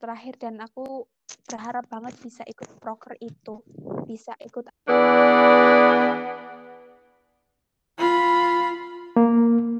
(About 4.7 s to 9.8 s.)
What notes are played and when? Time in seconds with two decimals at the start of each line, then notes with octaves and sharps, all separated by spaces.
4.88 E3 B3 D4 G#4 D5
7.98 F4 B5
9.16 A#3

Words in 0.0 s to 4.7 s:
terakhir dan aku berharap banget bisa ikut proker itu, bisa ikut